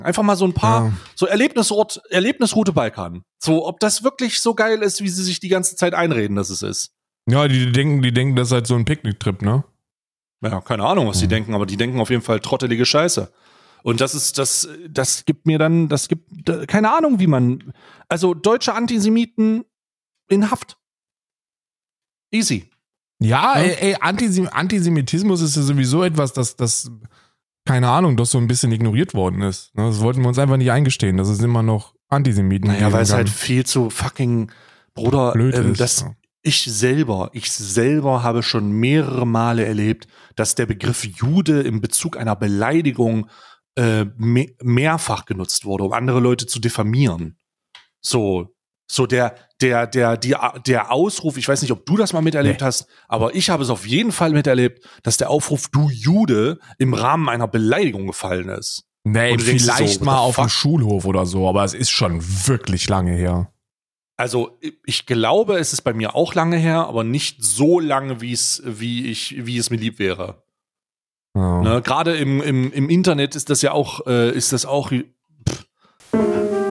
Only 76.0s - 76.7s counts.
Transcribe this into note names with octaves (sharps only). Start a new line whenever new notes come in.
A3
G#3 F4
G#3
G4